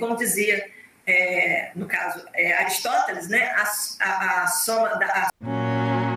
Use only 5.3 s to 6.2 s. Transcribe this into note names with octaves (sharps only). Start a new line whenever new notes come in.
A#2 F#3 C#4